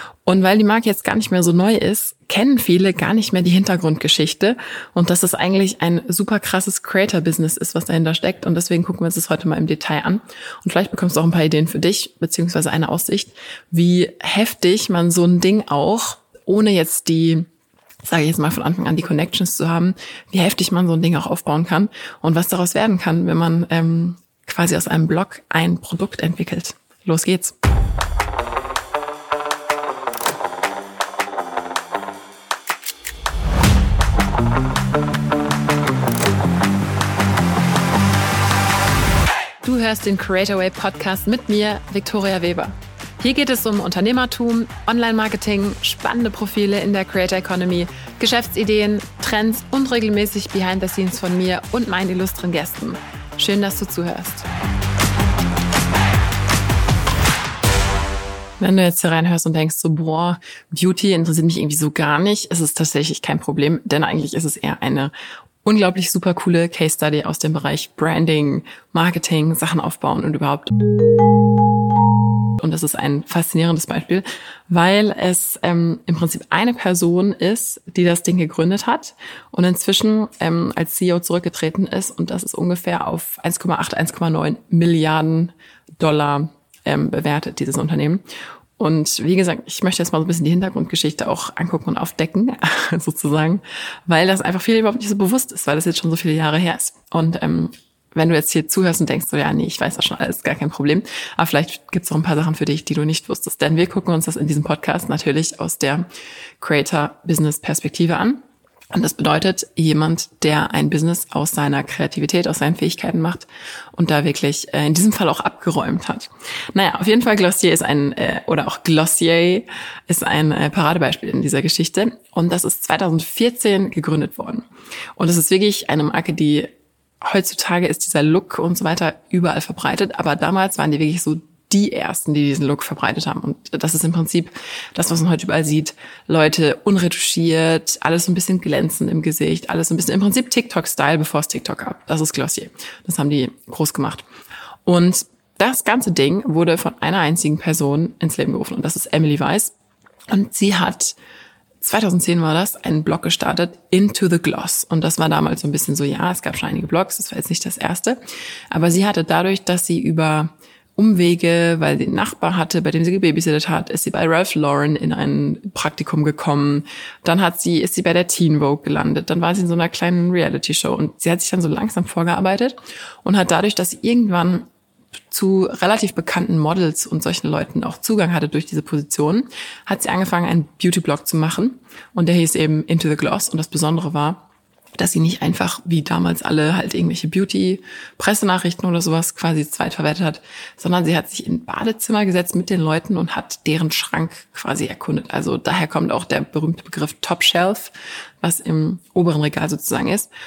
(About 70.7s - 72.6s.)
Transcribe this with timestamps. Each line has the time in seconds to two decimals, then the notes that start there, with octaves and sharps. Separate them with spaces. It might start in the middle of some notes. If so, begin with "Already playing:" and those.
Already playing: A#2 G#3
70.80 G#4
70.99 A#4
71.19 A#2 G#3 G#5
71.58 G#5
71.90 G#5
71.95 A#2 G#3 A#5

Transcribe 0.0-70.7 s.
Und weil die Marke jetzt gar nicht mehr so neu ist, kennen viele gar nicht mehr die Hintergrundgeschichte und dass es eigentlich ein super krasses Creator-Business ist, was dahinter steckt. Und deswegen gucken wir uns das heute mal im Detail an. Und vielleicht bekommst du auch ein paar Ideen für dich, beziehungsweise eine Aussicht, wie heftig man so ein Ding auch, ohne jetzt die sage ich jetzt mal von Anfang an die Connections zu haben, wie heftig man so ein Ding auch aufbauen kann und was daraus werden kann, wenn man ähm, quasi aus einem Blog ein Produkt entwickelt. Los geht's. Du hörst den Creator Way Podcast mit mir, Victoria Weber. Hier geht es um Unternehmertum, Online-Marketing, spannende Profile in der Creator Economy, Geschäftsideen, Trends und regelmäßig Behind the Scenes von mir und meinen illustren Gästen. Schön, dass du zuhörst. Wenn du jetzt hier reinhörst und denkst so, boah, Beauty interessiert mich irgendwie so gar nicht, ist es tatsächlich kein Problem, denn eigentlich ist es eher eine unglaublich super coole Case Study aus dem Bereich Branding, Marketing, Sachen aufbauen und überhaupt.